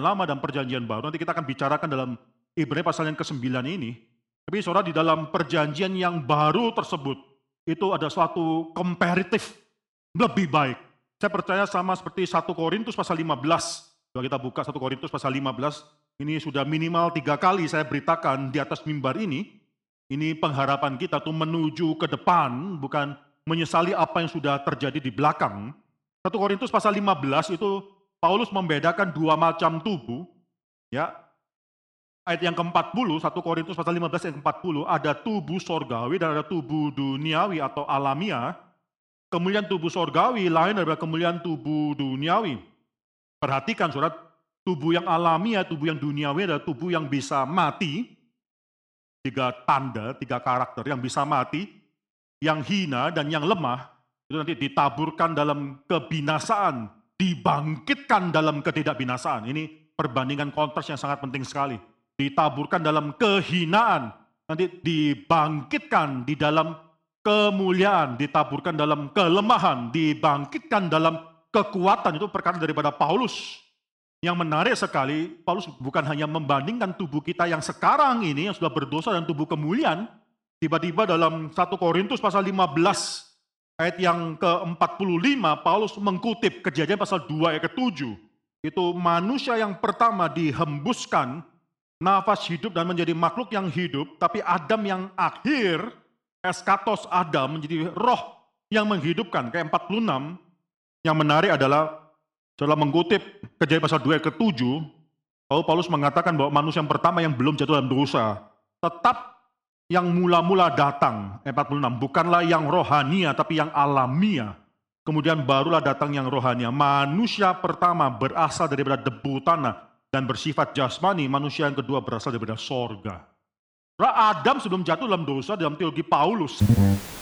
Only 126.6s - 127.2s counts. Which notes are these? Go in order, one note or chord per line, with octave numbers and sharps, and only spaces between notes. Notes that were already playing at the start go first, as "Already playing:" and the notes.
G#2
A#2
G2